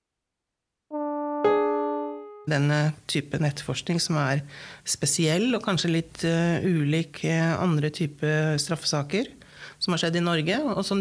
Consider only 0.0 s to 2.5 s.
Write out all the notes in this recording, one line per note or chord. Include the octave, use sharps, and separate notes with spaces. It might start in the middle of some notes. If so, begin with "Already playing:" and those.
D4
G#4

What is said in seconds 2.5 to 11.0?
denne typen etterforskning som er spesiell, og kanskje litt ulik andre typer straffesaker som har skjedd i Norge, og som